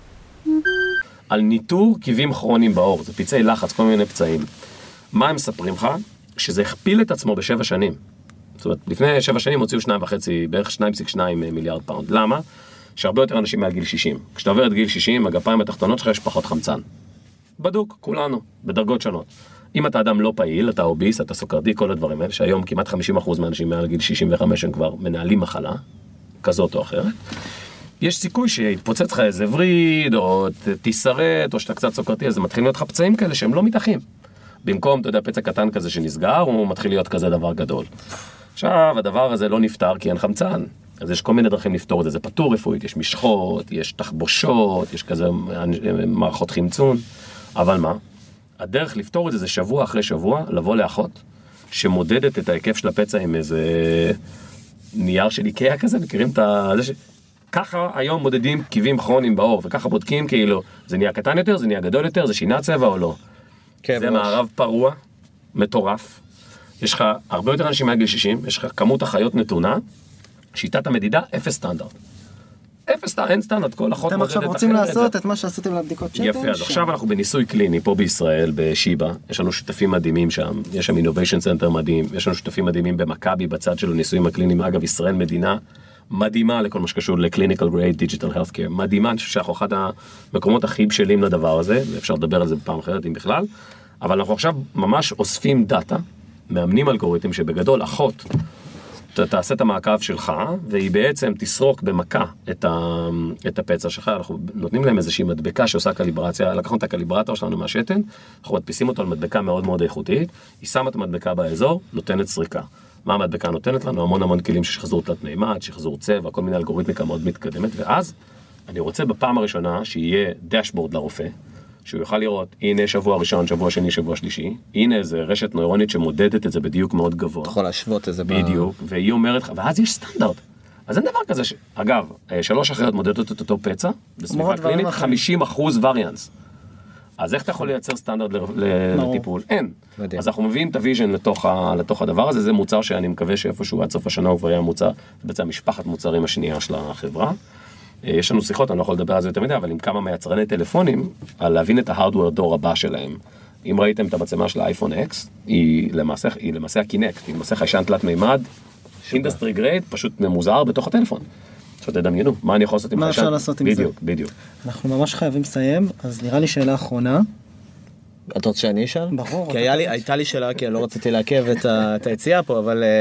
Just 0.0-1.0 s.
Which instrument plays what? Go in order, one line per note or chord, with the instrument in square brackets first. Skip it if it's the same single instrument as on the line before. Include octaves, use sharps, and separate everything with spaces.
[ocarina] D#4
[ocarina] F#4 [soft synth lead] G6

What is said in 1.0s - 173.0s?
על ניטור כאבים כרוניים בעור, זה פצעי לחץ, כל מיני פצעים. מה הם מספרים לך? שזה הכפיל את עצמו בשבע שנים. זאת אומרת, לפני שבע שנים הוציאו שניים וחצי, בערך 2.2 מיליארד פאונד. למה? שהרבה יותר אנשים מעל גיל 60. כשאתה עובר את גיל 60, הגפיים התחתונות שלך יש פחות חמצן. בדוק, כולנו, בדרגות שונות. אם אתה אדם לא פעיל, אתה obese, אתה סוכרתי, כל הדברים האלה, שהיום כמעט 50% מהאנשים מעל גיל 65 הם כבר מנהלים מחלה, כזאת או אחרת. יש סיכוי שיתפוצץ לך איזה וריד, או תישרט, או שאתה קצת סוכרתי, אז זה מתחיל להיות לך פצעים כאלה שהם לא מתאחים. במקום, אתה יודע, פצע קטן כזה שנסגר, הוא מתחיל להיות כזה דבר גדול. עכשיו, הדבר הזה לא נפתר כי אין חמצן. אז יש כל מיני דרכים לפתור את זה, זה פתור רפואית, יש משחות, יש תחבושות, יש כזה מערכות חמצון, אבל מה? הדרך לפתור את זה זה שבוע אחרי שבוע לבוא לאחות שמודדת את ההיקף של הפצע עם איזה נייר של איקאה כזה, מכירים את ה... זה ש... ככה היום מודדים כאבים כרוניים בעור, וככה בודקים כאילו, זה נהיה קטן יותר, זה נהיה גדול יותר, זה שינה צבע או לא. כאב זה ראש. מערב פרוע, מטורף. יש לך הרבה יותר אנשים מעל גיל 60, יש לך כמות אחיות נתונה, שיטת המדידה, אפס סטנדרט. אפס אין סטנדרט, כל אחות אתם מודדת עכשיו רוצים אחרת. לעשות את מה שעשיתם לבדיקות שתן. יפה, אז. עכשיו אנחנו בניסוי קליני פה בישראל, בשיבא, יש לנו שותפים מדהימים שם, יש שם innovation center מדהים, יש לנו שותפים מדהימים במכבי בצד של הניסויים הקליניים, אגב ישראל מדינה מדהימה לכל מה שקשור ל clinical grade digital health care, מדהימה, אני חושב שאנחנו אחד המקומות הכי בשלים לדבר הזה, ואפשר לדבר על זה בפעם אחרת אם בכלל, אבל אנחנו עכשיו ממש אוספים דאטה, מאמנים אלגוריתם שבגדול אחות אתה תעשה את המעקב שלך, והיא בעצם תסרוק במכה את, ה, את הפצע שלך, אנחנו נותנים להם איזושהי מדבקה שעושה קליברציה, לקחנו את הקליברטור שלנו מהשתן, אנחנו מדפיסים אותו על מדבקה מאוד מאוד איכותית, היא שמה את המדבקה באזור, נותנת סריקה. מה המדבקה נותנת לנו? המון המון כלים של שחזור תלת מימד, שחזור צבע, כל מיני אלגוריתמיקה מאוד מתקדמת, ואז אני רוצה בפעם הראשונה שיהיה דשבורד לרופא, שהוא יוכל לראות, הנה שבוע ראשון, שבוע שני, שבוע שלישי, הנה איזה רשת נוירונית שמודדת את זה בדיוק מאוד גבוה. אתה יכול להשוות את זה ב- בדיוק, והיא אומרת לך, ואז יש סטנדרט. אז אין דבר כזה ש... אגב, אה, שלוש אחיות מודדות את אותו פצע, בסביבה קלינית, אחרים. 50 אחוז וריאנס. אז איך אתה יכול לייצר סטנדרט ל- ל- ברור. לטיפול? אין. מדהים. אז אנחנו מביאים את ה vision לתוך, ה- לתוך הדבר הזה, זה מוצר שאני מקווה שאיפשהו עד סוף השנה הוא כבר יהיה מוצר, זה בעצם המשפחת מוצרים השנייה של החברה. אה, יש לנו שיחות, אני לא יכול לדבר על זה יותר מדי, אבל עם כמה מיצרני טלפונים, על להבין את ה hardware דור הבא שלהם. אם ראיתם את המצלמה של האייפון אקס, היא למעשה, היא למעשה הקינקט, היא למעשה חיישן תלת מימד, industry grade, פשוט ממוזער בתוך הטלפון. עכשיו תדמיינו, מה אני יכול לעשות עם מה חיישן? אפשר לעשות עם זה? בדיוק, בדיוק. אנחנו ממש חייבים לסיים אז נראה לי שאלה אחרונה. אתה רוצה שאני אשאל? ברור, כי לי. הייתה לי שאלה כי לא רציתי לעכב את, ה, את היציאה פה אבל